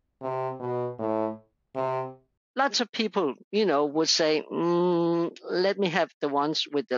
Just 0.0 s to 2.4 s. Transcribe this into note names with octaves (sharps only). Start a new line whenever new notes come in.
C3
B2
A2
C3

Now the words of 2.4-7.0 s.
lots of people, you know, would say, mm, let me have the ones with the